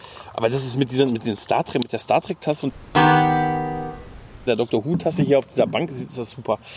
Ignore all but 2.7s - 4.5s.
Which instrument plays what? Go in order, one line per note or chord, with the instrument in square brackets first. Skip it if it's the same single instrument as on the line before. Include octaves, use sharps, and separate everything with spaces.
[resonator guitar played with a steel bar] D#3 B3 G4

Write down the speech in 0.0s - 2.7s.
Aber das ist mit diesen, mit den Star Trek, mit der Star Trek Tasse und